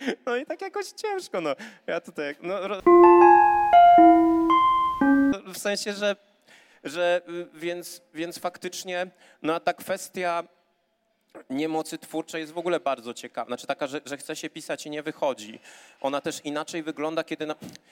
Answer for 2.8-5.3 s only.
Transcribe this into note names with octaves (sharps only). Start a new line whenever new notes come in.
F4
A5
G#5
F5
E4
C6
C#4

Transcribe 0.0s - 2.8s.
no i tak jakoś ciężko, no. Ja tutaj, no